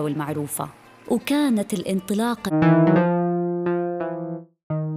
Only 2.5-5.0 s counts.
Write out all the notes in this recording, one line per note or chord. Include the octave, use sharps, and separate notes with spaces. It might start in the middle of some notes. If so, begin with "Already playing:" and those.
Already playing: D#3
E3
F#3
F3
F3
E3
D#3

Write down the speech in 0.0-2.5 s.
والمعروفة. وكانت الانطلاقة